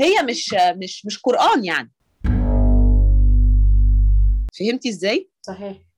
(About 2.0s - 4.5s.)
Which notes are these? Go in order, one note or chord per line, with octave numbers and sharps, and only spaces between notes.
G1 B3